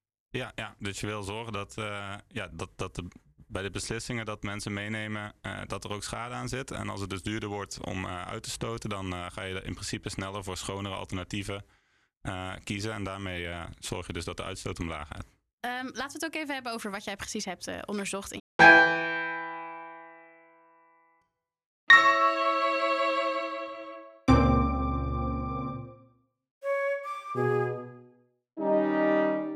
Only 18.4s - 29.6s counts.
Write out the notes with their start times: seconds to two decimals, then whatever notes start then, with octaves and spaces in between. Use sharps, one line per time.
18.59 E3 G5 G#5
21.90 E4 C#5 C#6 E6 A#6
24.28 C#2 A#2 C4 D6
26.63 C#5
27.04 D6
27.36 B2 G#4
28.59 D#3 G3 C#4 D#4